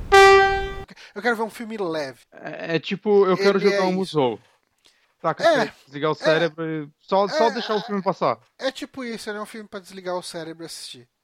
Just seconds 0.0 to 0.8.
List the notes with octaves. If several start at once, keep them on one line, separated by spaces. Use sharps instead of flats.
G4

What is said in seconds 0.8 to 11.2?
Eu quero ver um filme leve. É, é tipo, eu quero Ele jogar é um musou. Saca? É. Desligar o cérebro e só, só deixar o filme passar. É tipo isso, ele é um filme pra desligar o cérebro e assistir.